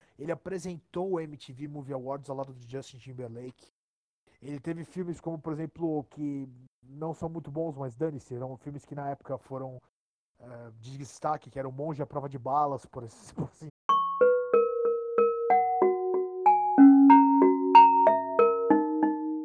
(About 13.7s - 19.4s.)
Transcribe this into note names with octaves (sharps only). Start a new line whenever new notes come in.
C#6
B4
A#4
A#4
A#4
F#5
F#4
F#4
G#5
C#4
A#5
F#4
A#5
E5
A#4
D#4
D#4